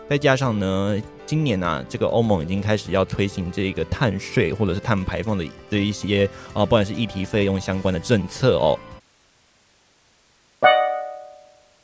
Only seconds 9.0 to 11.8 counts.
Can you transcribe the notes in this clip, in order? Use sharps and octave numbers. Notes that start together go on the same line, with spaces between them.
D5 D#5 F#5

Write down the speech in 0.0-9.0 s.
再加上呢，今年啊，这个欧盟已经开始要推行这个碳税或者是碳排放的这一些啊，不管是议题费用相关的政策哦。